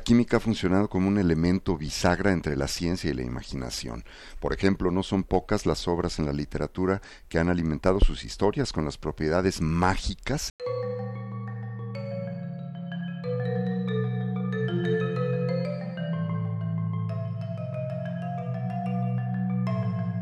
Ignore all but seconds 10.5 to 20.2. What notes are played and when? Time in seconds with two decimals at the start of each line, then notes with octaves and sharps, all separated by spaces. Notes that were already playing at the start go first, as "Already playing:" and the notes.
10.60 B4
10.66 A#2 C5
10.83 G3
10.99 G3
11.15 A#2
11.32 A#2
11.48 G3
11.63 G3
11.79 A#2
11.95 C#3 C#5
12.11 F3
12.28 F3
12.43 C#3
12.59 C#3
12.75 F3
12.92 F3
13.08 C#3
13.24 B2 B4
13.40 F#3
13.45 A#4
13.56 F#3
13.67 A#4
13.72 B2
13.88 B2 A4
14.04 F#3
14.21 F#3
14.36 B2
14.53 C3 A4
14.68 F3 F4
14.84 F3 A4
15.00 C3 A4
15.16 C3 B4
15.33 F3
15.49 F3 C5
15.65 C3 D5
15.81 G3
15.97 E3
16.13 A2
16.29 A2
16.45 G3
16.61 E3
16.78 A2
16.93 A2
17.09 C3 E5
17.25 F3
17.41 F3 E5
17.57 C3 D#5
17.73 C3 D#5
17.90 F3 E5
18.06 F3 E5
18.22 C3 F5
18.38 B2 E5
18.54 F#3 E5
18.70 F#3 F5
18.86 B2 F5
19.02 B2
19.18 F#3
19.34 F#3
19.50 B2
19.67 A2 E5
19.83 F3
19.99 F3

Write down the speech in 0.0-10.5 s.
química ha funcionado como un elemento bisagra entre la ciencia y la imaginación. Por ejemplo, no son pocas las obras en la literatura que han alimentado sus historias con las propiedades mágicas,